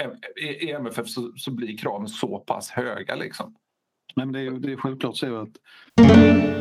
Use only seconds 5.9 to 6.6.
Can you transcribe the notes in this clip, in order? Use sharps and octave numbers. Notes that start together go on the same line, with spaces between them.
A#3
C#3
A3
D4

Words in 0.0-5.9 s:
eh, i MFF så, så blir kraven så pass höga liksom. Nej, men det, är, det är självklart så att